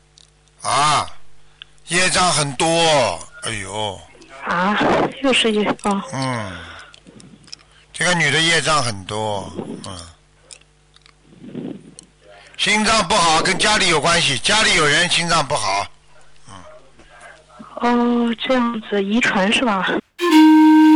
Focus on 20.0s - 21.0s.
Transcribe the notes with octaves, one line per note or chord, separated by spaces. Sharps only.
F4
D#4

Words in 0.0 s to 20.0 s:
啊，业障很多，哎呦，啊，又是一啊，嗯，这个女的业障很多，嗯，心脏不好跟家里有关系，家里有人心脏不好，嗯。哦，这样子遗传是吧？